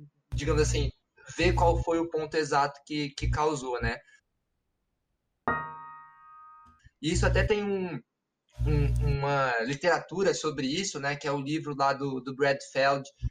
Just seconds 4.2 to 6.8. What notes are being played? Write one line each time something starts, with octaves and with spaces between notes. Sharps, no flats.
A#5 C#6 D#6 F6 A#6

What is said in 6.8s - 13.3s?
E isso até tem um, um, uma literatura sobre isso, né? Que é o livro lá do, do Brad Feld,